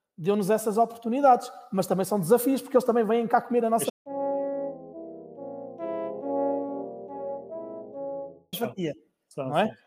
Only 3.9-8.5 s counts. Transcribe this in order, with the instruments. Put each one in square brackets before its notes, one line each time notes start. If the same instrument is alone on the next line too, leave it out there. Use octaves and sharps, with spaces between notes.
[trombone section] C2 C3 F3 C4 C#4
E2 E3 G#3 C4
E2 E3 G3 A#3 E4
A#2 F3 C4 C#4
C#2 C3 F3 G#3 C4 E4
A#2 G3 A#3 C#4
F2 C3 G3 A#3
F2 C3 G3 A#3 C#4
C2 A#2 G#3 C4 E4
F2 C#3 E3 C#4